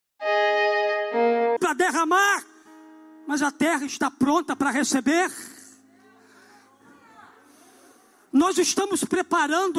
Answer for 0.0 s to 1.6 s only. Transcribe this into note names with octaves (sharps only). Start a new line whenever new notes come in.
G#4 D#5
A#3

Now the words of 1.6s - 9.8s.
para derramar, mas a terra está pronta para receber. Nós estamos preparando